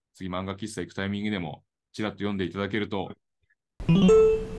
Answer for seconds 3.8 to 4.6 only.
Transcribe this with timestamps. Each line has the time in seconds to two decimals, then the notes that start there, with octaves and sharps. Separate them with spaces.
3.89 E3
3.95 G3
4.02 F#3
4.08 A4